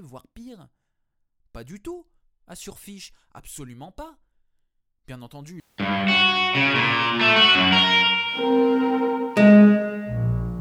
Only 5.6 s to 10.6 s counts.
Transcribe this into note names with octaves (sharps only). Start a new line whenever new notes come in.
G2
F#4
C#3
A#2
A3
F#4
F#2
A#4
C4 A#4
G#3
A#1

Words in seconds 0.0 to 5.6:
voire pire? Pas du tout assure Fish. Absolument pas. Bien entendu,